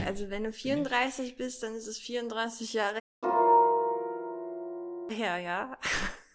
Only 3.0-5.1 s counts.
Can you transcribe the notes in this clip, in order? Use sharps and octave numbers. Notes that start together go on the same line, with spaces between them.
E3 F#3 F4 A#4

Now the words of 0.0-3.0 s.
ich. Also wenn du 34 bist, dann ist es 34 Jahre